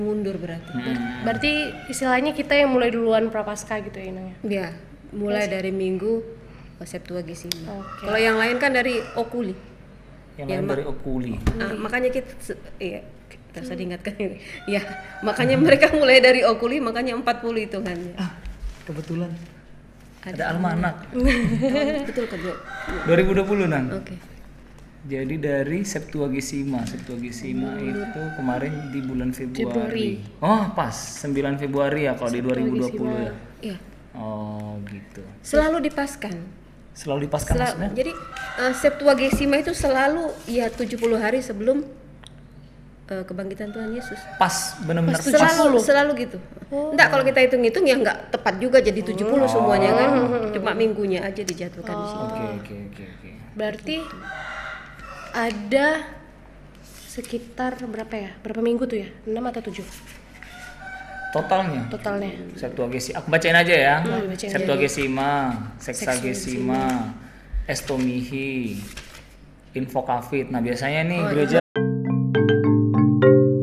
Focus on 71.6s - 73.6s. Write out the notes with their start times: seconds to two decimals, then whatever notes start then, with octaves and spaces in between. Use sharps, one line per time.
71.76 C3 G3 C4 A4
72.05 C3 G3 C4
72.35 A2 A3 D4 A4
72.49 A4
72.64 A2 A3 D4
72.94 C3 A3 D4
73.22 C3 A3 D4 G4 C5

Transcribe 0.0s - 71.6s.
mundur berarti. Berarti istilahnya kita yang mulai duluan Prapaskah gitu ya ya. Mulai dari minggu Septuagesima. Oke. Kalau yang lain kan dari Okuli. Yang Ya, lain Ma- dari Okuli. Ah, makanya kita iya, kita usah diingatkan ini. Ya, makanya mereka mulai dari Okuli makanya 40 hitungannya. Ah, kebetulan ada almanak Oh, betul kan, Bro? 2020 nang. Oke. Jadi dari Septuagesima, Septuagesima itu kemarin di bulan Februari. Oh, pas 9 Februari ya kalau di 2020 ya. Iya. Oh, gitu. Selalu dipaskan. Selalu dipaskan Sel- maksudnya? jadi eh, Septuagesima itu selalu ya 70 hari sebelum eh, kebangkitan Tuhan Yesus. Pas benar-benar pas. selalu selalu gitu. Enggak kalau kita hitung-hitung ya enggak tepat juga jadi 70 semuanya kan. Cuma minggunya aja dijatuhkan di situ. Oke, oke, oke, oke. Berarti ada sekitar berapa ya? Berapa minggu tuh ya? 6 atau 7? totalnya. totalnya. Septuagesima. Aku bacain aja ya. Boleh bacain. Septuagesima, Sexagesima, Estomihi, Infokafit. Nah, biasanya nih Oh, gereja